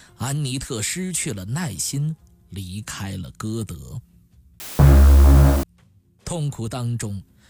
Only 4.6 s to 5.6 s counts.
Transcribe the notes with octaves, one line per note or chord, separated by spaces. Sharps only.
C#2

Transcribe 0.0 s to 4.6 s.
安妮特失去了耐心，离开了歌德。